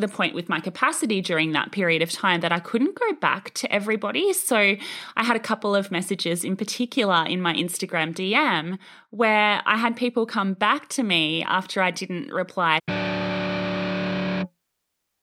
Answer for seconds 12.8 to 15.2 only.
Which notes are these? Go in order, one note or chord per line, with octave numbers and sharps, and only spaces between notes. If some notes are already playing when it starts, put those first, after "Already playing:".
F#3 D4